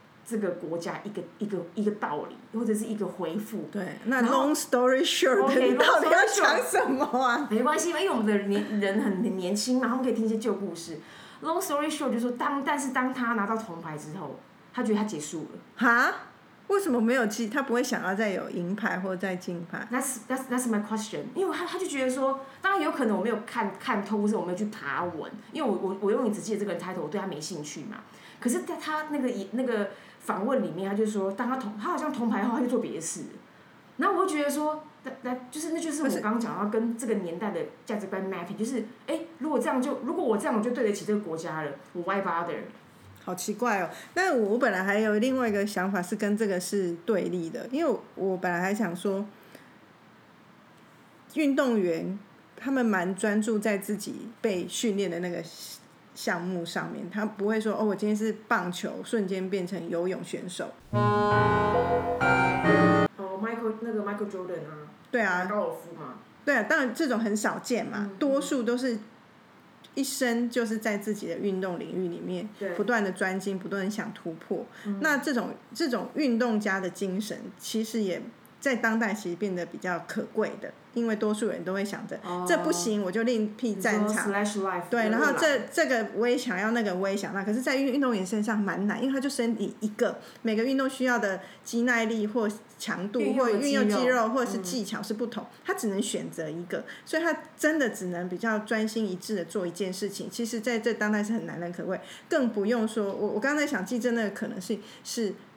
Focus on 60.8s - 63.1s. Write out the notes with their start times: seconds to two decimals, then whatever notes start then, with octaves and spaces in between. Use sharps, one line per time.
60.93 A#2 G#3
61.31 F1 F#6
61.74 B4 F5
62.21 C2 F#3 G5 F6
62.64 A2 D#3 F3 G#3 D4 D#4 D#5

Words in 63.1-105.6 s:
哦，Michael 那个 Michael Jordan 啊。对啊。高尔夫嘛。对啊，当然这种很少见嘛，多数都是。一生就是在自己的运动领域里面不断的专精，不断的想突破。那这种这种运动家的精神，其实也在当代其实变得比较可贵的。因为多数人都会想着，这不行，我就另辟战场。对，然后这这个我也想要，那个我也想要。可是，在运运动员身上蛮难，因为他就身体一个，每个运动需要的肌耐力或强度或运用肌肉或者是技巧是不同，他只能选择一个，所以他真的只能比较专心一致的做一件事情。其实，在这当代是很难能可贵，更不用说，我我刚才想，记真的可能性是